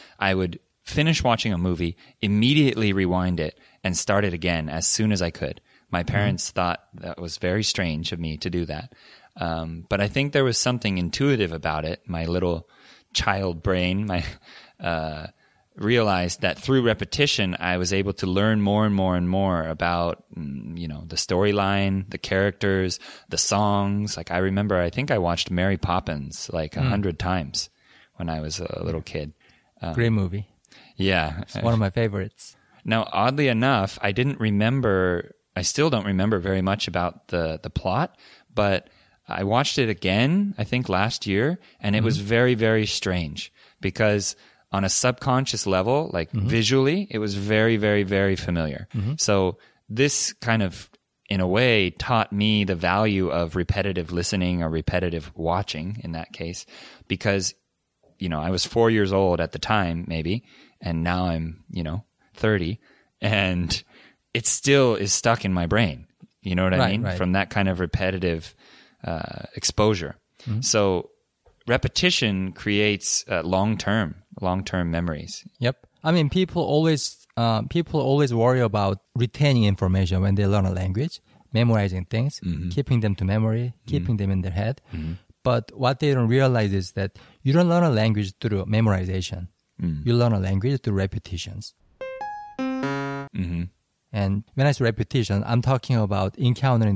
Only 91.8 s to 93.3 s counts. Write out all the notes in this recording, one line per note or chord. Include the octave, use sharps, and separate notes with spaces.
C5
G#5
C4
C#3